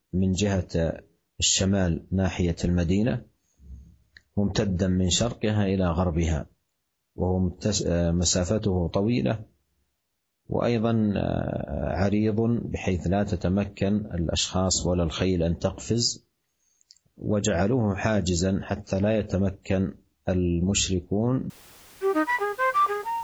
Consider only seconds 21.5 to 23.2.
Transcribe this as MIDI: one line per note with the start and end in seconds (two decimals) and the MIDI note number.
22.01 22.13 67
22.14 22.22 63
22.26 22.38 83
22.39 22.52 68
22.57 22.69 72
22.73 22.85 86
22.88 23.01 68
23.04 23.19 82